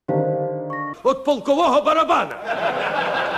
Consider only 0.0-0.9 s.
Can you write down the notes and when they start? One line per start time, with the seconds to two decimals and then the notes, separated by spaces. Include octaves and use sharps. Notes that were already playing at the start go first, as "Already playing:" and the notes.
0.08 D3 D#3 D4 G4 C5 F5
0.70 C#6 A#6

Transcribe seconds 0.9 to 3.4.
от полкового барабана.